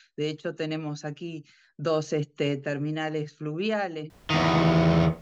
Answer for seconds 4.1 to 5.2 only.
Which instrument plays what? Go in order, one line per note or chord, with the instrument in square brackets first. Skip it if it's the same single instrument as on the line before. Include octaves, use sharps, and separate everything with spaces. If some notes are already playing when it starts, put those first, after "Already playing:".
[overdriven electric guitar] E2 D#3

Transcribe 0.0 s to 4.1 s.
De hecho, tenemos aquí dos este, terminales fluviales,